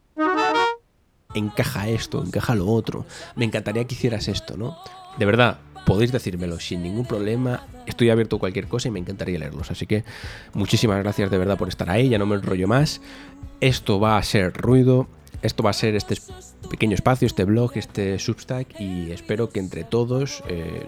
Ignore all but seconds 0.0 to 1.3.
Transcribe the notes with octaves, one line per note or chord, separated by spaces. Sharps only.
D#4
F#4
D#4
A4
F#4
D#4
F#4 A#4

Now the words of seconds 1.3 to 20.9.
encaja esto, encaja lo otro. Me encantaría que hicieras esto, ¿no? De verdad, podéis decírmelo sin ningún problema. Estoy abierto a cualquier cosa y me encantaría leerlos. Así que muchísimas gracias de verdad por estar ahí. Ya no me enrollo más. Esto va a ser ruido. Esto va a ser este pequeño espacio, este blog, este Substack. Y espero que entre todos eh,